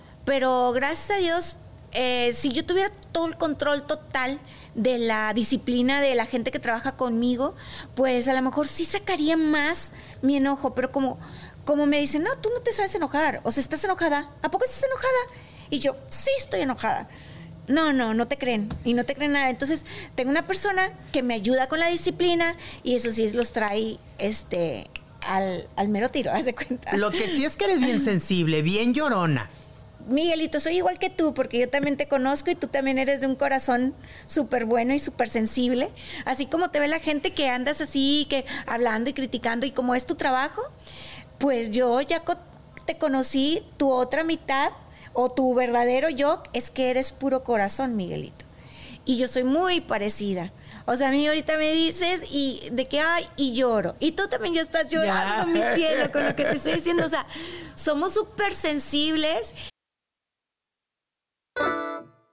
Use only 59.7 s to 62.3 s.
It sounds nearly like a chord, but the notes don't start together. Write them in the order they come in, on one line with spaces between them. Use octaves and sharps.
B4 D4 A4 E4